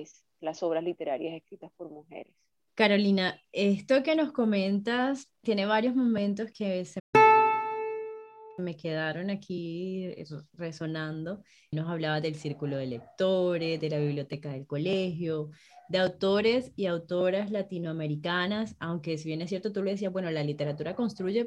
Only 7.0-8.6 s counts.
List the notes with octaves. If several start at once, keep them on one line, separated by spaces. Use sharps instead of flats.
A4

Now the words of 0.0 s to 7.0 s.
es las obras literarias escritas por mujeres. Carolina, esto que nos comentas tiene varios momentos que se